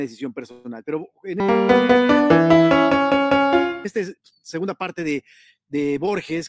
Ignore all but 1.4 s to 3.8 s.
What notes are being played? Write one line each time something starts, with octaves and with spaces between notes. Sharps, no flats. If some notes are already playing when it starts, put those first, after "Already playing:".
Already playing: G3
A#3
B3
B3
D4
E3
E4
C#4
C#4
C#4
C#4
F4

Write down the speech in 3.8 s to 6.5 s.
esta segunda parte de, de Borges,